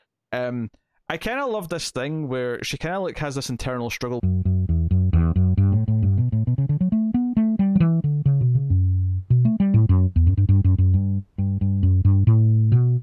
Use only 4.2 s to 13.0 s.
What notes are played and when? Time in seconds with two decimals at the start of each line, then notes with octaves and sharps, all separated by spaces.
4.23 F#2
4.45 F#2
4.69 E2
4.91 F#2
5.13 E2
5.36 F#2
5.57 G2
5.72 A2
5.88 A2
6.03 G2
6.18 B2
6.32 A2
6.47 B2
6.58 C#3
6.69 D3
6.81 F#3
6.92 A3
7.14 B3
7.37 A3
7.59 G3
7.75 F#3
7.80 E3
8.04 D3
8.26 C#3
8.41 B2
8.55 C#3
8.70 F#2
9.30 B2
9.45 A3
9.60 G3
9.74 A2
9.89 F#2
10.16 E2
10.27 F#2
10.37 G2
10.49 G2
10.64 F#2
10.78 F#2
10.94 G2
11.38 G2
11.61 G2
11.83 F#2
12.05 G2
12.27 A2
12.72 B2